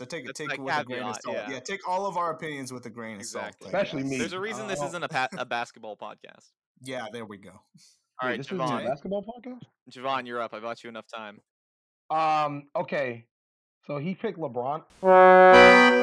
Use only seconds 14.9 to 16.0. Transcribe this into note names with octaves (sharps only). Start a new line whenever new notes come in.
F#3
B3 G5 B5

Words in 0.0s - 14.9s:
So take take my it with a grain of salt. yeah. Yeah. Take all of our opinions with a grain of Exactly. salt. Especially me. There's a reason this Uh, isn't a pa- a basketball podcast. Yeah. There we go. All Wait, right, this was a Javon. basketball podcast. Javon, you're up. I bought you enough time. Um. Okay. So he picked LeBron.